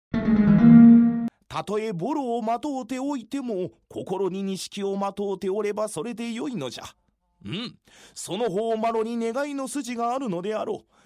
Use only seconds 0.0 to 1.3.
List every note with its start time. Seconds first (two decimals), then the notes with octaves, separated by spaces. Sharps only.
0.14 A3
0.25 G#3
0.36 G#3
0.47 E3
0.58 A#3